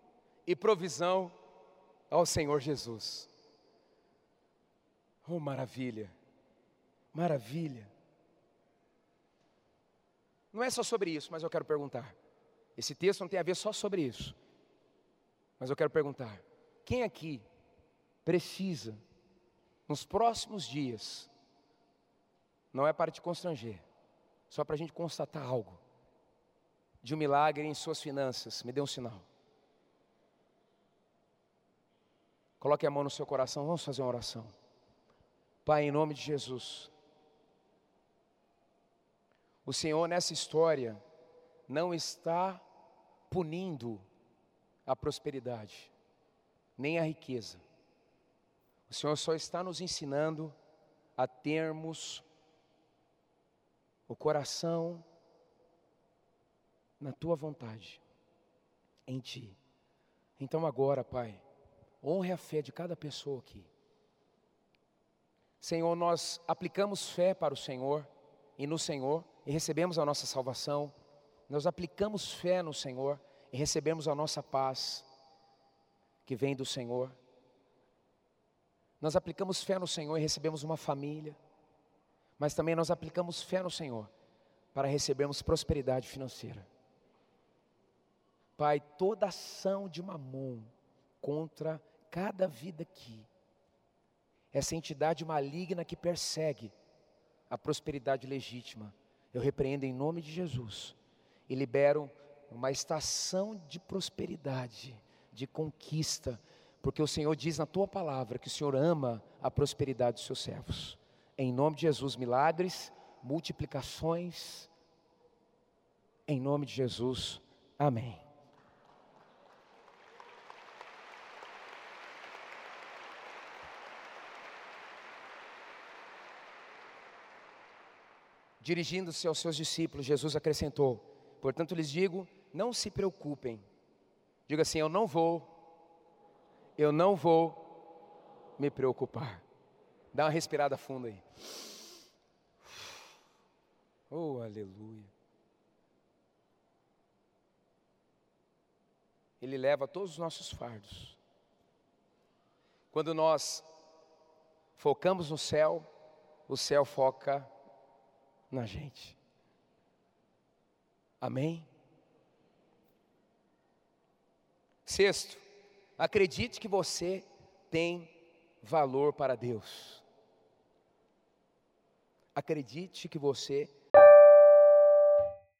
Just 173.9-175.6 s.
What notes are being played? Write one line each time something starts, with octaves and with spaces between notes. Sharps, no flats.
D5 G5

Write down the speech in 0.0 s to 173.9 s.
e provisão ao Senhor Jesus. Oh, maravilha, maravilha. Não é só sobre isso, mas eu quero perguntar. Esse texto não tem a ver só sobre isso. Mas eu quero perguntar: quem aqui precisa, nos próximos dias, não é para te constranger, só para a gente constatar algo, de um milagre em suas finanças, me dê um sinal. Coloque a mão no seu coração, vamos fazer uma oração. Pai, em nome de Jesus, o Senhor nessa história não está punindo a prosperidade, nem a riqueza. O Senhor só está nos ensinando a termos o coração na tua vontade, em ti. Então agora, Pai, honre a fé de cada pessoa aqui. Senhor, nós aplicamos fé para o Senhor e no Senhor e recebemos a nossa salvação. Nós aplicamos fé no Senhor e recebemos a nossa paz que vem do Senhor. Nós aplicamos fé no Senhor e recebemos uma família, mas também nós aplicamos fé no Senhor para recebermos prosperidade financeira. Pai, toda ação de mamon contra cada vida aqui, essa entidade maligna que persegue a prosperidade legítima, eu repreendo em nome de Jesus e libero uma estação de prosperidade, de conquista, porque o Senhor diz na tua palavra que o Senhor ama a prosperidade dos seus servos. Em nome de Jesus, milagres, multiplicações. Em nome de Jesus, amém. Dirigindo-se aos seus discípulos, Jesus acrescentou: Portanto lhes digo, não se preocupem. Diga assim: Eu não vou, eu não vou me preocupar. Dá uma respirada funda aí. Oh, aleluia. Ele leva todos os nossos fardos. Quando nós focamos no céu, o céu foca na gente. Amém? Sexto, acredite que você tem valor para Deus. Acredite que você